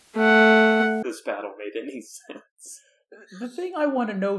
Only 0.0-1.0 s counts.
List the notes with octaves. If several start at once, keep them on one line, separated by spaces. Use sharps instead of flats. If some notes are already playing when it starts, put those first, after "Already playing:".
A3 F#5